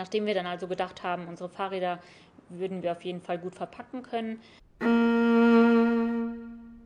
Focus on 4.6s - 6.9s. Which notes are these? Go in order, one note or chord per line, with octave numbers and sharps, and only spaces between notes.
A#3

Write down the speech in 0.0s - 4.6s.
Nachdem wir dann also gedacht haben, unsere Fahrräder würden wir auf jeden Fall gut verpacken können,